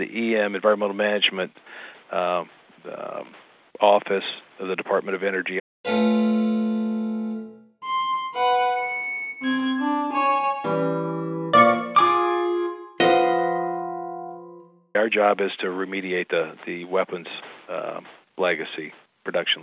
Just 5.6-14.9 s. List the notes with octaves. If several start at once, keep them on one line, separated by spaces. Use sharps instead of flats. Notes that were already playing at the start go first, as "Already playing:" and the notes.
A3 C#4 F4 B4
C6
B4 F#5
C#7
C4 G#6
D4
C#5 G#5
E3 G3 C#4
F3 A#3 D5 C#6
F4 G#4 D6
F3 B4 C5 D#5 F5 F#5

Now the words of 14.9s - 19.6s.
Our job is to remediate the the weapons uh, legacy, production